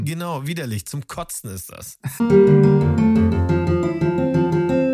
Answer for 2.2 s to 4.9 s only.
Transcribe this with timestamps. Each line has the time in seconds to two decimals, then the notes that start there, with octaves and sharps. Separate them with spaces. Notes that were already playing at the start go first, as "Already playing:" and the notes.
Already playing: A#3
2.30 G3
2.47 D3
2.63 A#3
2.81 F2
2.98 A3
3.16 F2
3.32 F2
3.49 F3
3.67 F3
3.83 E4
4.01 F3
4.18 C4
4.34 F3
4.52 F3
4.69 C4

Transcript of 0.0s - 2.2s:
Genau, widerlich. Zum Kotzen ist das.